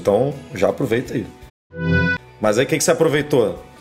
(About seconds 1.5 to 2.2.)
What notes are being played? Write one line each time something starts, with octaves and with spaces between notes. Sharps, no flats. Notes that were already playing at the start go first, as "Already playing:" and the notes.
F2 C3 E3 B4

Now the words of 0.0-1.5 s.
Então já aproveita aí.